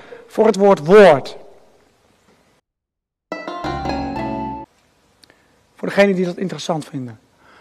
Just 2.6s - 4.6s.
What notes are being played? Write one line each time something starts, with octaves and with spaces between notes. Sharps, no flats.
E5
F4
F1 C#2 F4 F#4 G5
F#1 F#3 G#5
C2 A2 C#4 E5 A5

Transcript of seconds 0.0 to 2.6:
voor het woord woord.